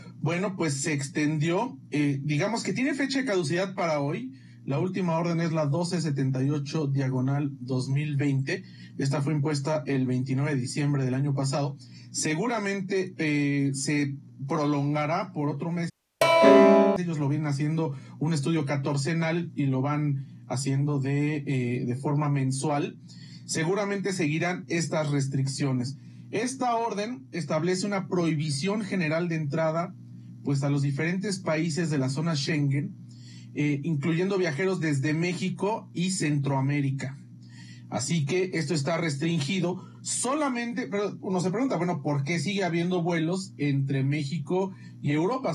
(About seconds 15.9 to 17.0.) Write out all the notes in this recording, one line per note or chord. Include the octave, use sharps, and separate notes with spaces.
E4
G3 G#3 C#4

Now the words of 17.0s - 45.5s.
Ellos lo vienen haciendo un estudio catorcenal y lo van haciendo de, eh, de forma mensual seguramente seguirán estas restricciones. Esta orden establece una prohibición general de entrada pues a los diferentes países de la zona Schengen, eh, incluyendo viajeros desde México y Centroamérica. Así que esto está restringido solamente, pero uno se pregunta, bueno, ¿por qué sigue habiendo vuelos entre México y Europa?